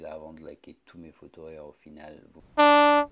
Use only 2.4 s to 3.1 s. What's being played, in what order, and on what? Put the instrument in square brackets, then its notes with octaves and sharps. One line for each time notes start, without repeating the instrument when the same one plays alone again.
[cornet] D4